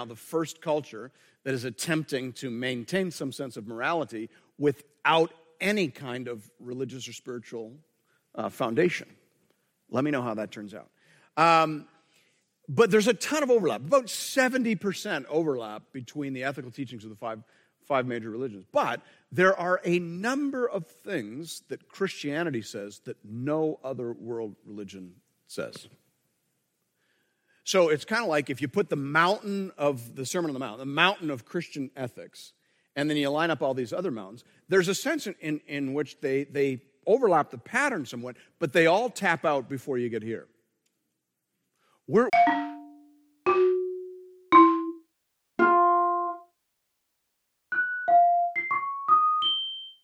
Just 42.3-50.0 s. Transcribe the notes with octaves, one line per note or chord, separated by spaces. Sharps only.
F5
D4
F#4
E4
F4
F#6
F5
C7
C#6
D#6
G7